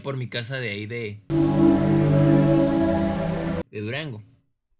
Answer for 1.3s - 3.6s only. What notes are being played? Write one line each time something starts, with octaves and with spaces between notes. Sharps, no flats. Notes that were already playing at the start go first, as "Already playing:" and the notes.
Already playing: G2 D3 G3 C#4 E4
C#4 E4
F2 E3 G3